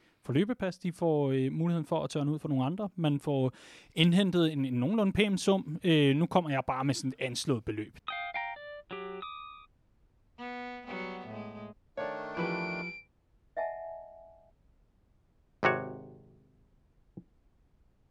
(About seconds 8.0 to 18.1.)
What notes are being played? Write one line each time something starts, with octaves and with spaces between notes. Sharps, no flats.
F5 G5 D#6
F5 G5 A#5
D5
F#3 G4
D6 D#6
B3
F#3 G3 B3
A2 G#3
D#3 A3 D4 C#5 D5
E3 F3 G4 B4 D7
D#5 E5 F#5 G#5 A5
G#1 C3 F#4 C#5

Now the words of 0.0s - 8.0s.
får løbepas, de får øh, muligheden for at tørne ud for nogle andre. Man får indhentet en, en nogenlunde pæn sum. Øh, nu kommer jeg bare med sådan et anslået beløb.